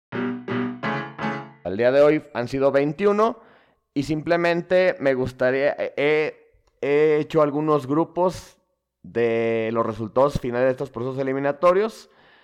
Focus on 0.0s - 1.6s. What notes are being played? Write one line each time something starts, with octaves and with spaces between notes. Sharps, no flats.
B1 B2 G3
B1 B2 G3
D2 C#3 E3 A3
D2 C#3 E3 A3